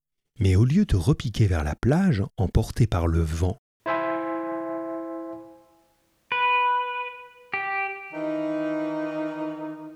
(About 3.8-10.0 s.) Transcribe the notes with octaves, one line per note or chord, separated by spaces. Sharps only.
E4 C5 E5 G#5
B4
G4
D#3 E3 D#4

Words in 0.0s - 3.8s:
Mais au lieu de repiquer vers la plage, emportée par le vent,